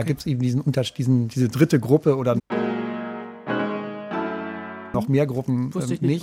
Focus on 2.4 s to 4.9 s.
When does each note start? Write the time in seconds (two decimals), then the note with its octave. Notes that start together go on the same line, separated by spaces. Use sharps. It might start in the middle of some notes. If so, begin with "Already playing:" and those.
2.50 A#2 F#3 G#3 A#3
3.47 B2 D#3 G#3 C#4 C5 F#6
3.59 G#3
4.11 F#2 A3 E4 A5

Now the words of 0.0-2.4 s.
Da gibt es eben diesen, diesen, diese dritte Gruppe oder mhm.